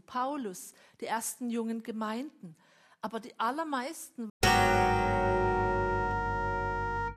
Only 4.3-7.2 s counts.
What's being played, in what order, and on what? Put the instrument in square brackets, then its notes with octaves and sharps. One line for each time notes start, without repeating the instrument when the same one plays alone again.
[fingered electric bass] G1 G#2 [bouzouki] F#3 [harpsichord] B3 F#4 G4 [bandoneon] A#4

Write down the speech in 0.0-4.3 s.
Paulus, die ersten jungen Gemeinden. Aber die allermeisten